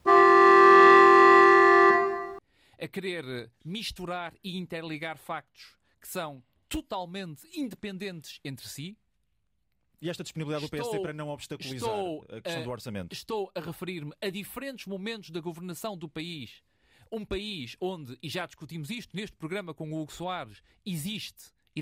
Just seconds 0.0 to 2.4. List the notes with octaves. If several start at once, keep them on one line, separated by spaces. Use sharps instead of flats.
F4 G4